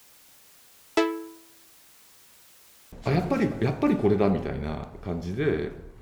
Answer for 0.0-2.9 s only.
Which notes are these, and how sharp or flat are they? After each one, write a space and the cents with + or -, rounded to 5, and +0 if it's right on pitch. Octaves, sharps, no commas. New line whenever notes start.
E4 +0 A4 -20